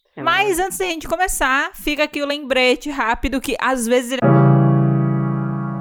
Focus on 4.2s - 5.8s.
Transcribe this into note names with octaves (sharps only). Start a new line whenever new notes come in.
C#3 E3 G3 C#4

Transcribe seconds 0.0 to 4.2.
É Mas antes da gente começar, fica aqui o lembrete rápido que às vezes ele